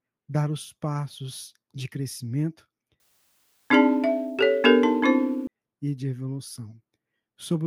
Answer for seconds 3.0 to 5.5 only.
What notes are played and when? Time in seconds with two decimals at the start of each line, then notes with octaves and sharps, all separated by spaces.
3.70 C4 D4 D#4 G#4 D5 A5
4.04 E5
4.39 G4 A4 C#5
4.64 B3 D4 G4 A4 A#4
4.83 D#4 A5
5.02 C4 D4 E4 C5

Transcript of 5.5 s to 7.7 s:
e de evolução. Sob